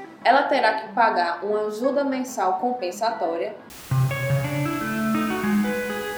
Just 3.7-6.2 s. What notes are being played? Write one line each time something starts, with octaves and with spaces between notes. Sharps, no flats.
C3
C#5
C#3
D4
E4
A3
D#4
F#4
G#3
B4
G#4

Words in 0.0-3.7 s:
ela terá que pagar uma ajuda mensal compensatória